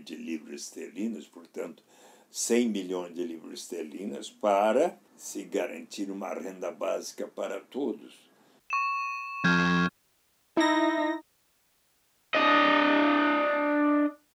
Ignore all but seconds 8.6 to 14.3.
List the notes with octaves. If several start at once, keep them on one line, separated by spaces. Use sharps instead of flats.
C#6 E7
F2 F6 G6 G#6
D#4 E4 A#6
D4 D#5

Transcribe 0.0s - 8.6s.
de libras esterlinas, portanto, 100 milhões de libras esterlinas, para se garantir uma renda básica para todos.